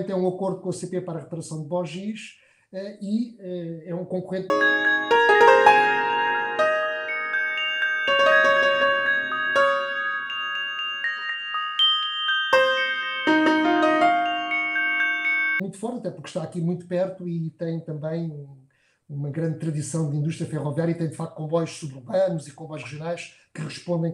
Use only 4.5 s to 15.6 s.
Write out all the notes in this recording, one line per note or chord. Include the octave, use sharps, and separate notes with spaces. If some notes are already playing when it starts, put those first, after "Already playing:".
Already playing: D#4 G#4 C#5
G#6
G#6
A#4 F7
G#4
A#6
A#4
C5
G6
G#5
F6
F7
F6
D#5 G6
D#6
C#7
G6
F7
G6
C#5 F7
C#5
D#5
G#6
C#5
G#6
C#5
C#5 G#6
G#6
D#6
C#5 F6
F7
F6
F7
F7
F7
A#6
A#6
D#6
G7
G7
G6
C5 A#6
C#7
A#6
D#4 G6
D#4
C#7
F4
G6
D#5
F5 C#6
F7
C#7
G6
G6
C#7